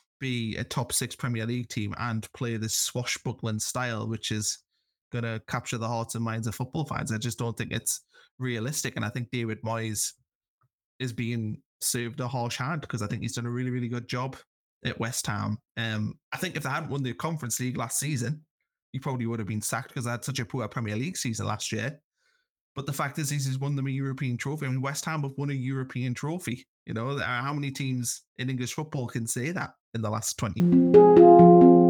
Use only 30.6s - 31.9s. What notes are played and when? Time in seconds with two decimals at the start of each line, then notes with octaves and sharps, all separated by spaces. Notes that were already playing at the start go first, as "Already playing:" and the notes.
Already playing: F3
30.72 C4
30.94 G#4
31.17 F4
31.39 F3
31.61 C4